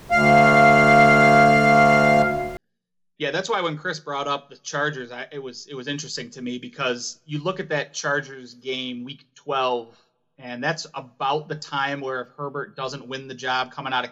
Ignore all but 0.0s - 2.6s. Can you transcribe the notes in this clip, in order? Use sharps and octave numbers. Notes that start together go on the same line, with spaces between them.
D2 F5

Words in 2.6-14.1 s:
Yeah, that's why when Chris brought up the Chargers, I, it was it was interesting to me because you look at that Chargers game, Week 12, and that's about the time where if Herbert doesn't win the job coming out of